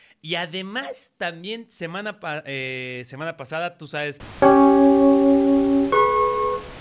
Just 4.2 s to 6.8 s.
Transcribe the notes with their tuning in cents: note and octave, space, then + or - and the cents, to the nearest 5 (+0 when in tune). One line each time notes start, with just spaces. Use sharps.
C#4 +0 G4 -10 C#5 +0
G#4 +25 B4 +0 C#6 -30